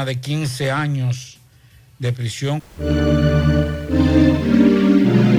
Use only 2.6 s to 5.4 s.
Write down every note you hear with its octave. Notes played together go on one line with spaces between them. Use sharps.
D#2 D3 D5 F#6
E2 D3 C4 D#4 C5 A6
G3 A#3 C#4 D4
B2 D3 F#3 G#3 B3 F4